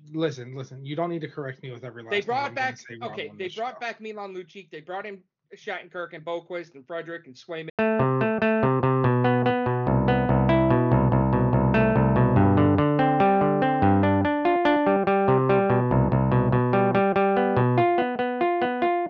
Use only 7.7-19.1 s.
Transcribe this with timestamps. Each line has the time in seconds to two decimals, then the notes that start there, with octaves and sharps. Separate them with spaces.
7.79 A3
7.99 C3
8.21 A3
8.42 A3
8.63 C3
8.83 C3
9.04 B2
9.24 B3
9.46 B3
9.66 B2
9.87 C2
10.08 B3
10.29 C2
10.49 E4
10.70 B2
10.92 C2
11.12 C2
11.33 B2
11.53 C2
11.74 A3
11.96 C2
12.16 B2
12.36 G2
12.57 D3
12.78 D3
12.99 C4
13.20 G3
13.41 D3
13.62 C4
13.82 G2
14.03 D4
14.25 D4
14.45 F4
14.65 D4
14.87 G3
15.07 G3
15.28 C3
15.49 G3
15.70 B2
15.91 C2
16.12 C2
16.32 B2
16.52 B2
16.73 G3
16.95 G3
17.16 G3
17.37 B3
17.57 B2
17.78 F4
17.98 B3
18.19 B3
18.41 F4
18.62 B3
18.82 F4